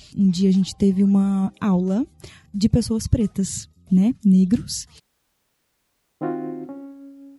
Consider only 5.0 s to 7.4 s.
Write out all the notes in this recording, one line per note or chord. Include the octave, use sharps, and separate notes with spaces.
D#3 C4 D#4 F4 F#4
C#4